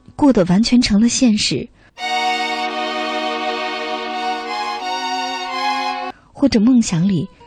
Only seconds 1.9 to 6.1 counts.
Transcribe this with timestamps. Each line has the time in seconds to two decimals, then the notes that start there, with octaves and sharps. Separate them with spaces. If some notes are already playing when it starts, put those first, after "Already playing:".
2.00 A#3 D#4 F#4 F#5 A#5
2.71 D#5 F#5
3.41 D#5 F#5
4.12 F#5 A#5
4.47 G#5 C6
4.83 C4 F#4 F#5 A#5
5.53 G#5 C6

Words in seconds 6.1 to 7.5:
或者梦想里